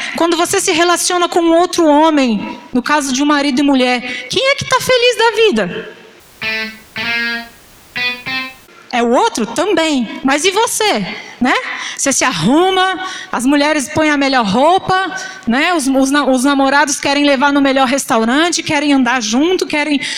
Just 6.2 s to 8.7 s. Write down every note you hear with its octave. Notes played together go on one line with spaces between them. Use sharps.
A3
A3
A#3
B3
C4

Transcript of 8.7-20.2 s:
É o outro? Também. Mas e você? Né? Você se arruma, as mulheres põem a melhor roupa, né? os, os, os namorados querem levar no melhor restaurante, querem andar junto, querem